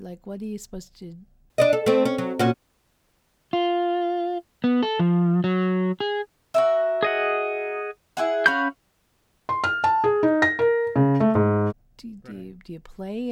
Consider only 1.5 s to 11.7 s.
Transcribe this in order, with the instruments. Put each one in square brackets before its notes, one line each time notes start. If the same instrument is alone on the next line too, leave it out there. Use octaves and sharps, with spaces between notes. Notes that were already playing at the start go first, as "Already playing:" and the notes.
[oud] D4 D5 D#5
A4
A3 C4
C#4
F#3
A#2 C#4 F#4
[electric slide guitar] F4
B3
A4
F3
F#3
G#4
[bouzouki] F#4 A#4 E5
[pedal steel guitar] G#4 D#5 F#5
[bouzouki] E4 G#4 F#5
[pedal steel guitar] C#4 B5 G6 [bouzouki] F#4 F5
[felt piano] C6
F6
A5
G#4
D#4
A#6
A#4
C#3
A3
G#2